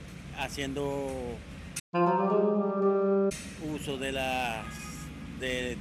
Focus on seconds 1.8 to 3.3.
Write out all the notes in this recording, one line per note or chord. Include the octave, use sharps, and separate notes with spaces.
F3
F#3
G3
G#3
G3
G3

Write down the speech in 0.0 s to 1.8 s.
haciendo